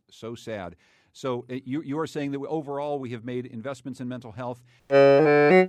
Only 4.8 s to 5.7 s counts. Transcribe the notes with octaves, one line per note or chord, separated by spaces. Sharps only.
C#3
D#3
D3
F#3